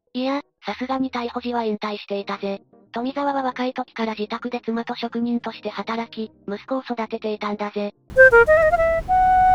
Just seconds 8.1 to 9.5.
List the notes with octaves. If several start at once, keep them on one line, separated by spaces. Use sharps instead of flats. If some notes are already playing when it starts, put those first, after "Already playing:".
C5
A#4
D#5
E5
D#5
F5
E5
F#5